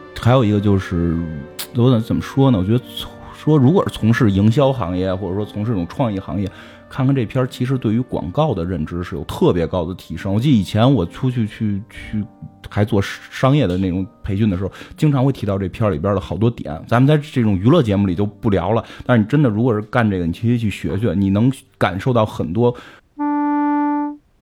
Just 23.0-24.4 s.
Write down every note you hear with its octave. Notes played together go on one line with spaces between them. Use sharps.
D4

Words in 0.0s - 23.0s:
还有一个就是，我怎么说呢？我觉得说如果是从事营销行业，或者说从事这种创意行业。看看这片儿，其实对于广告的认知是有特别高的提升。我记得以前我出去去去还做商业的那种培训的时候，经常会提到这片儿里边的好多点。咱们在这种娱乐节目里就不聊了。但是你真的如果是干这个，你其实去学学，你能感受到很多